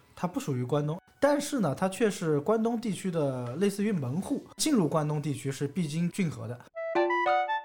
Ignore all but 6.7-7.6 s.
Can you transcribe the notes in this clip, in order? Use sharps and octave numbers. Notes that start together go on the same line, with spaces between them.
E5
F4 D5 G5 A5
B5
D5 F#5 D#6 F6
A5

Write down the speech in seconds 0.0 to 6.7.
它不属于关东，但是呢，它却是关东地区的类似于门户，进入关东地区是必经骏河的。